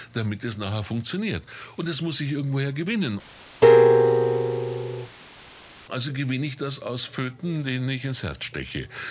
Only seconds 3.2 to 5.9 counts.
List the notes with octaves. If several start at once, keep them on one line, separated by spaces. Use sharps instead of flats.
B2 C4 G4 G#4 A#4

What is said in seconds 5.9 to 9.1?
Also gewinne ich das aus Föten, denen ich ins Herz steche.